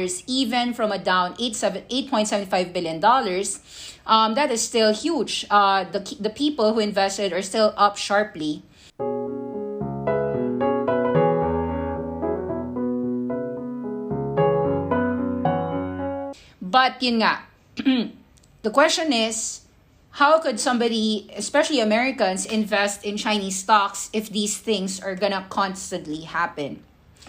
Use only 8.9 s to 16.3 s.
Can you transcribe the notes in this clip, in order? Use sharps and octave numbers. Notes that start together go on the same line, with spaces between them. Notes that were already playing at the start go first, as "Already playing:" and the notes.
B2 G#4 C#5
C#4
G#3
C#2
G#3 B4 E5
B2
C#4 G#4 C#5
B2 B4 E5
B4
E3 G#4 C#5
E2
C#4
E2
F#3 E4 G#4
F#4
B2 E4
F#4
B3 F#4 B4
B2
C#3 B4 E5
B3
G#3
C#2
E3 G#4 C#5
F#2
B3 B4 E5
F#2
E3 C#5 F#5
F#2
C#4